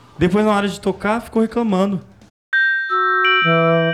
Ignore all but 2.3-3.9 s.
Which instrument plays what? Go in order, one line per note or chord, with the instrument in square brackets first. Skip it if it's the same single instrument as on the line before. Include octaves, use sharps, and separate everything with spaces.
[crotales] G6 A#6
[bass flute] F#4 [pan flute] E6
[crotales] D7 F#7
[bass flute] E3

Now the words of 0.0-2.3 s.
depois, na hora de tocar, ficou reclamando.